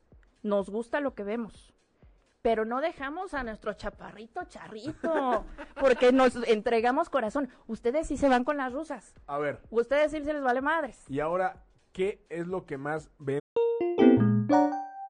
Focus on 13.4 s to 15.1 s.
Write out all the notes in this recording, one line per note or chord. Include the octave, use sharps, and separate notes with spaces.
A#4
F4
B3 C4 E4 G4 A4
A#2 G#3
D4 C#5 D5 F#5 A#5
G5